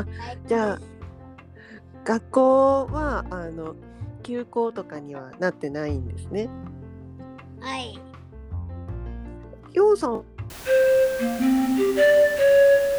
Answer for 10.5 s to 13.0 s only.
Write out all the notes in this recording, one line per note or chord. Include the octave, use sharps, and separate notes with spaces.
C5
A#3
C4
G4
D5
C#5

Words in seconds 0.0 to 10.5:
あじゃあ学校はあの休校とかにはなってないんですねはい。ようさん